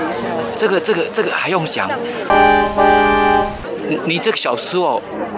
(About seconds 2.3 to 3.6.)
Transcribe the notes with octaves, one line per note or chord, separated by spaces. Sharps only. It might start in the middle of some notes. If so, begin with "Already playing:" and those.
Already playing: G#3 D4 G4 D5 G5
G#3 D4 G4 D5 G5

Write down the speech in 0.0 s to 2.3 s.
这个、这个、这个还用讲？